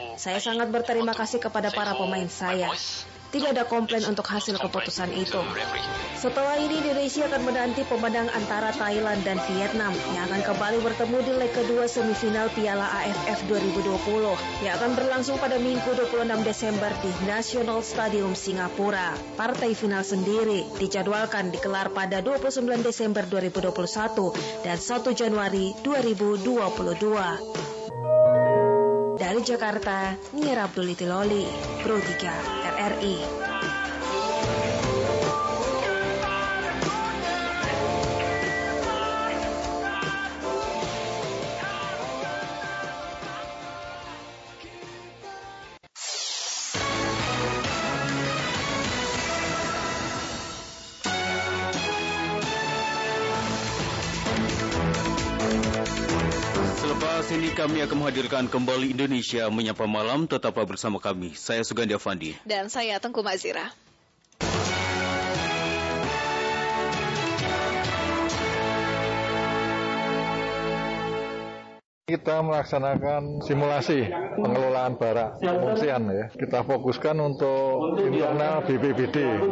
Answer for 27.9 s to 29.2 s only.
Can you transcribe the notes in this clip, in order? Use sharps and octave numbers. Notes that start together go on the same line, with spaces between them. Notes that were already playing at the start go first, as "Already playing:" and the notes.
Already playing: B2 A#4
D#5
B2 C#5
A#4
G#4
A#3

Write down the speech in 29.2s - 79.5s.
Dari Jakarta, Nia Abdul Itiloli, Pro 3 RRI. Selepas ini kami akan menghadirkan kembali Indonesia Menyapa Malam. Tetaplah bersama kami. Saya Sugandi Avandi. Dan saya Tengku Mazira. Kita melaksanakan simulasi pengelolaan barak pengungsian ya. Kita fokuskan untuk internal BPBD.